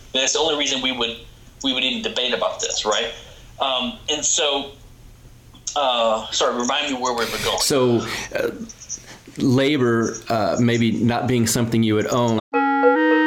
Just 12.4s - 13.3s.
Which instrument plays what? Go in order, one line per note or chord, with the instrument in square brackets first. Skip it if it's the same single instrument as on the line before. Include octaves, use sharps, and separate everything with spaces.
[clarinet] C#4 [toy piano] A#4
[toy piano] B4
[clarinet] D#4
[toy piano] A#4